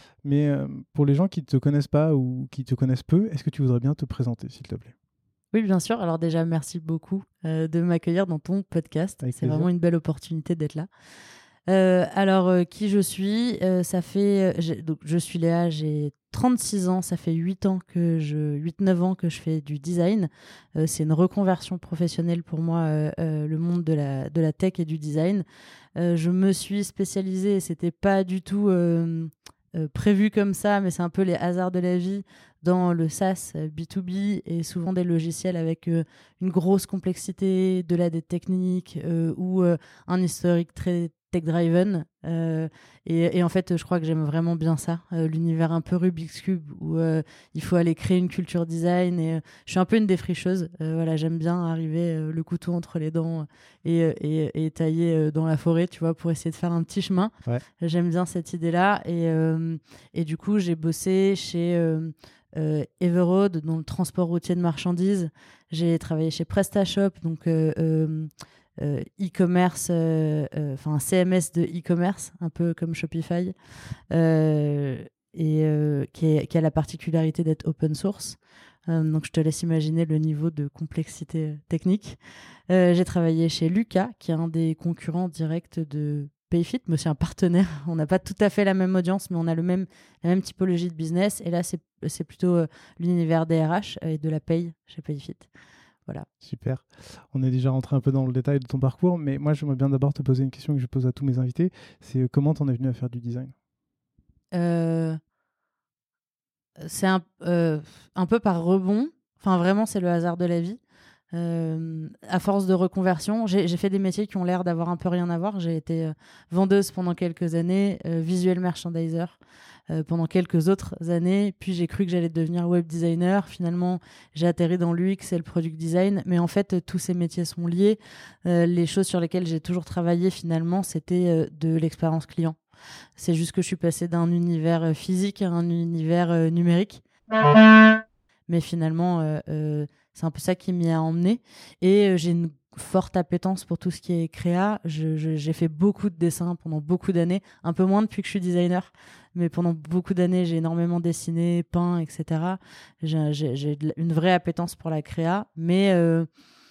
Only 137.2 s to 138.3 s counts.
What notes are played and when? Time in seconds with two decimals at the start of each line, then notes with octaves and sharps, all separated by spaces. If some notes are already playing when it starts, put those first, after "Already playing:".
137.31 A3
137.42 D3
137.54 A3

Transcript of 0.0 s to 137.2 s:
Mais euh, pour les gens qui ne te connaissent pas ou qui te connaissent peu, est-ce que tu voudrais bien te présenter, s'il te plaît? Oui, bien sûr. Alors déjà, merci beaucoup euh, de m'accueillir dans ton podcast. C'est vraiment une belle opportunité d'être là. Euh, alors, euh, qui je suis euh, Ça fait. Donc, je suis Léa, j'ai 36 ans. Ça fait 8 ans que je. 8-9 ans que je fais du design. c'est une reconversion professionnelle pour moi, le monde de la, de la tech et du design. je me suis spécialisée, c'était pas du tout. prévu comme ça, mais c'est un peu les hasards de la vie dans le SaaS B2B et souvent des logiciels avec une grosse complexité, de la dette technique ou un historique très tech-driven. Euh, et, en fait, je crois que j'aime vraiment bien ça, euh, l'univers un peu Rubik's Cube, où euh, il faut aller créer une culture design. Et je suis un peu une défricheuse. voilà, j'aime bien arriver le couteau entre les dents et, et, tailler dans la forêt, tu vois, pour essayer de faire un petit chemin. J'aime bien cette idée-là. Et, et du coup, j'ai bossé chez Everroad, dans le transport routier de marchandises. J'ai travaillé chez PrestaShop, donc euh, e-commerce, euh, euh, enfin CMS de e-commerce, un peu comme Shopify, et qui, a la particularité d'être open source. donc je te laisse imaginer le niveau de complexité technique. J'ai travaillé chez Lucas, qui est un des concurrents directs de Payfit, mais aussi un partenaire. On n'a pas tout à fait la même audience, mais on a le même, la même typologie de business. Et là, c'est plutôt l'univers des RH et de la paye chez Payfit. Voilà. Super. On est déjà rentré un peu dans le détail de ton parcours, mais moi j'aimerais bien d'abord te poser une question que je pose à tous mes invités. C'est euh, comment t'en es venu à faire du design? Euh, C'est un, euh, un, peu par rebond. Enfin vraiment c'est le hasard de la vie. À force de reconversion, j'ai fait des métiers qui ont l'air d'avoir un peu rien à voir. J'ai été vendeuse pendant quelques années, visuel merchandiser. Euh, pendant quelques autres années. Puis j'ai cru que j'allais devenir web designer. Finalement, j'ai atterri dans l'UX et le product design. Mais en fait, tous ces métiers sont liés. Euh, les choses sur lesquelles j'ai toujours travaillé, finalement, c'était euh, de l'expérience client. C'est juste que je suis passée d'un univers physique à un univers numérique.